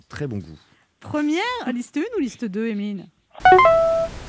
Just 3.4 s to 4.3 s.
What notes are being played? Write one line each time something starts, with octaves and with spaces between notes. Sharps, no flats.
F#5
F#4
C6
E5